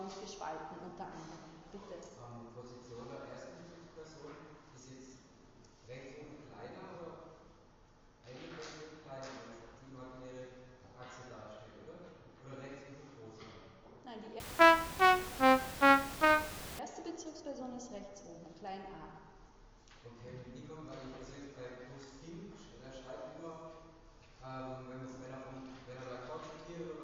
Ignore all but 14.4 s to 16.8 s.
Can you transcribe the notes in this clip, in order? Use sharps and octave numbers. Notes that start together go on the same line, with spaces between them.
E4
F#4
C4
C#4
D#4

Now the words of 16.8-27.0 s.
erste Bezugsperson ist rechts oben, klein a. von Kevin Nicom, weil ich also jetzt bei Bruce Fink, er schreibt immer, ähm, wenn, wenn, er von, wenn er Lacan zitiert oder